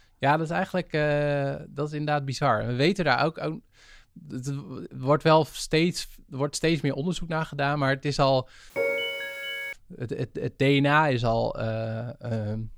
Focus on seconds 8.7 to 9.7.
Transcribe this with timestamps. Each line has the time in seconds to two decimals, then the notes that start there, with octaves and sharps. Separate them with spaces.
8.76 A#4 C#5 C#7
8.98 F#7
9.20 G#6
9.43 F#7